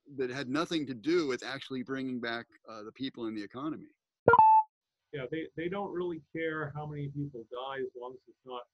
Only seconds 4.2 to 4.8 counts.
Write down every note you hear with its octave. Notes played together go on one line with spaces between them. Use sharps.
A#4
B5
A5